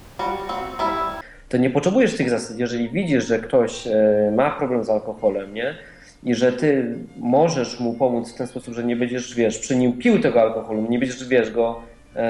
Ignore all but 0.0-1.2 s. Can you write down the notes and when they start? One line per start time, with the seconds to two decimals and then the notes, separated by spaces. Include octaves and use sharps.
0.19 G3 F#4
0.49 C4 F#4
0.79 G3 E4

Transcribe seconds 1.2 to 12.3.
to nie potrzebujesz tych zasad. Jeżeli widzisz, że ktoś e, ma problem z alkoholem, nie? I że ty możesz mu pomóc w ten sposób, że nie będziesz, wiesz, przy nim pił tego alkoholu, nie będziesz, wiesz, go